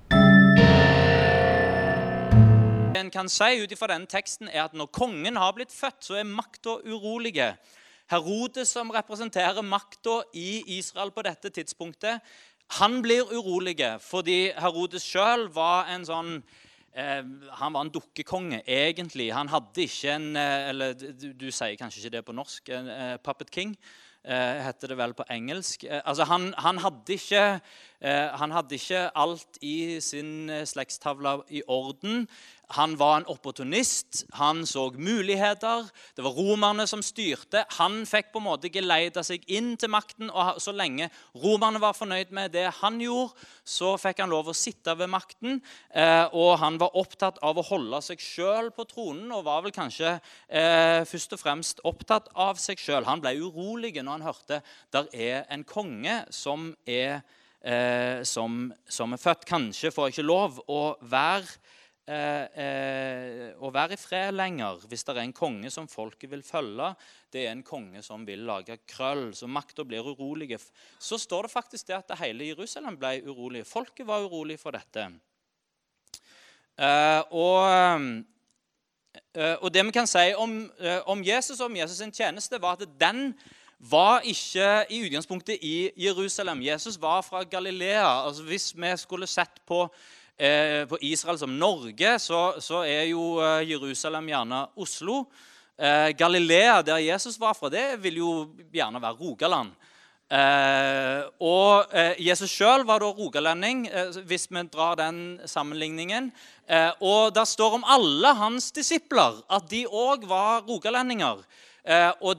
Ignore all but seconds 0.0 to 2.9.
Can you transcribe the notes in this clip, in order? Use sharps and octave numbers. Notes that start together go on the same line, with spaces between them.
C#3 G3 E5 A6
B1 F2 A#4
A2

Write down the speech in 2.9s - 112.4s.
en kan si ut ifra denne teksten, er at når kongen har blitt født, så er makta urolige. Herodes, som representerer makta i Israel på dette tidspunktet, han blir urolig fordi Herodes sjøl var en sånn eh, han var en dukkekonge, egentlig. Han hadde ikke en eh, Eller du, du, sier kanskje ikke det på norsk. Eh, puppet king heter det vel på engelsk. Altså han, han, hadde ikke, han, hadde ikke, alt i sin eh, slektstavle i orden. Han var en opportunist. Han så muligheter. Det var romerne som styrte. Han fikk på en måte geleida seg inn til makten. og Så lenge romerne var fornøyd med det han gjorde, så fikk han lov å sitte ved makten. Eh, og han var opptatt av å holde seg sjøl på tronen og var vel kanskje eh, først og fremst opptatt av seg sjøl. Han ble urolig når han hørte der er en konge som er, eh, som, som er født. Kanskje får ikke lov å være eh, eh, å være i fred lenger hvis det er en konge som folket vil følge. Det er en konge som vil lage krøll, så makta blir urolige. Så står det faktisk det at hele Jerusalem ble urolig. Folket var urolig for dette. Eh, og, eh, og, det vi kan si om, eh, om Jesus og om Jesus' sin tjeneste, var at den var ikke i utgangspunktet i Jerusalem. Jesus var fra Galilea. Altså Hvis vi skulle sett på, eh, på Israel som Norge, så, så, er jo eh, Jerusalem gjerne Oslo. Eh, Galilea, der Jesus var fra, det vil jo gjerne være Rogaland. Eh, og eh, Jesus sjøl var da rogalending, eh, hvis vi drar den sammenligningen. og der står om alle hans disipler at de òg var rogalendinger. Eh, og